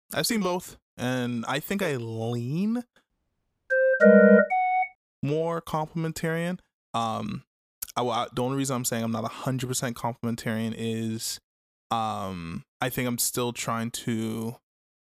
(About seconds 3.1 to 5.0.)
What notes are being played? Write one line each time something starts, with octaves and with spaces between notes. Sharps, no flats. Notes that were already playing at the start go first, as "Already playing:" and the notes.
C5
G3 G#3 A#4 B4 D#5
F#5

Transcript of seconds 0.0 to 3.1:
I've seen both, and I think I lean